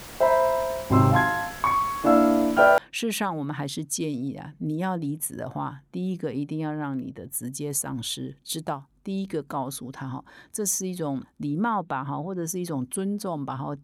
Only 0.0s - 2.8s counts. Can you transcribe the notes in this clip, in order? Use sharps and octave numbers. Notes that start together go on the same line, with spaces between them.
C5 E5 A#5 B5
G#1 C3 F#3 C6 E6
F5 A5 C6 G#6
C#6 C#7
A#3 D4 E4 F5 E6
B4 D5 E5 G5 F6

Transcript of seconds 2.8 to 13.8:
事实上，我们还是建议啊，你要离职的话，第一个一定要让你的直接上司知道。第一个告诉他哈，这是一种礼貌吧哈，或者是一种尊重吧哈。